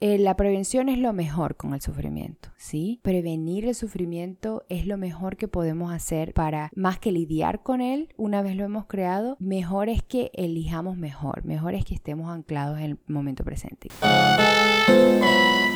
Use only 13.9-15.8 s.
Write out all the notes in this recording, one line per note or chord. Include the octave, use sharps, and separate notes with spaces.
F2 G#2 C#3 F#5
E3 G#3 A4
G#3 B3 F4 C5
F#3 E4 B5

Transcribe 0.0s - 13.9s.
eh, la prevención es lo mejor con el sufrimiento, sí, prevenir el sufrimiento es lo mejor que podemos hacer para más que lidiar con él, una vez lo hemos creado, mejor es que elijamos mejor, mejor es que estemos anclados en el momento presente.